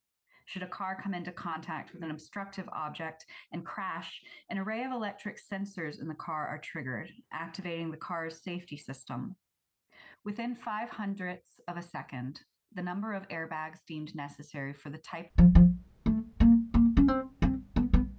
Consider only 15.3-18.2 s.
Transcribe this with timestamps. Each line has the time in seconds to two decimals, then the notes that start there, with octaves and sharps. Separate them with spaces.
15.38 F3
15.55 F3
16.06 A3
16.40 A#3
16.74 A#3
16.97 C#4
17.08 C4
17.42 C4
17.76 B3
17.93 B3